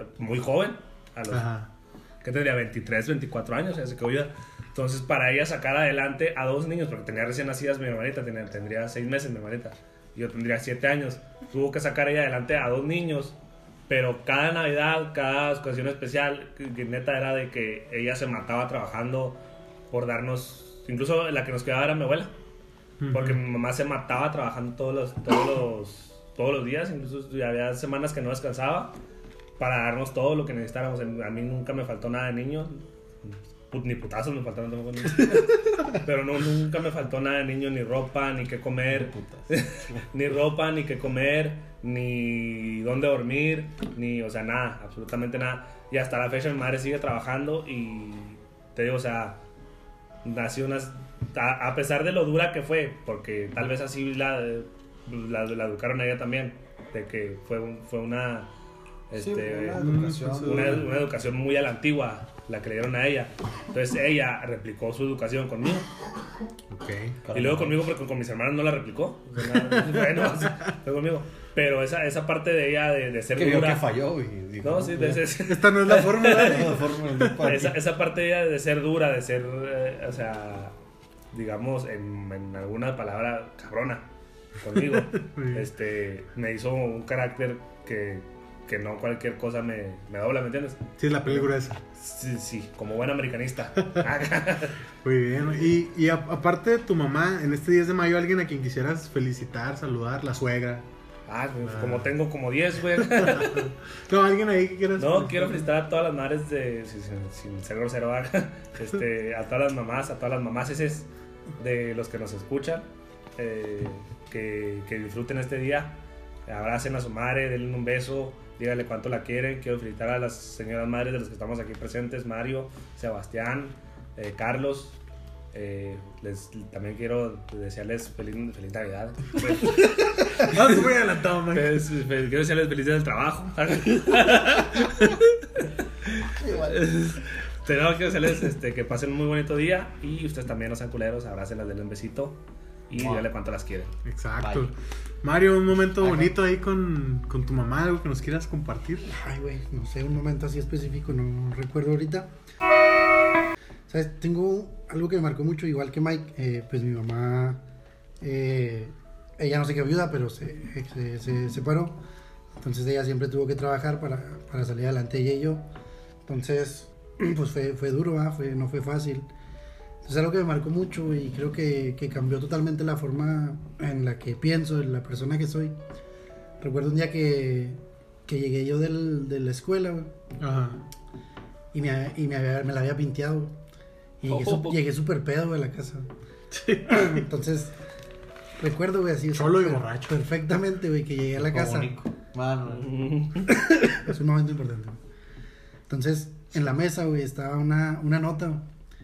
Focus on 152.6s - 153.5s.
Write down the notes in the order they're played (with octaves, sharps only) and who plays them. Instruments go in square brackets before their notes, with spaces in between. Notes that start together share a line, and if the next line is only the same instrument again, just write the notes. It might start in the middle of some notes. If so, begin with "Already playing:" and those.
Already playing: [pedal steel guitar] E4 F#4
[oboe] D#5
[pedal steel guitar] E4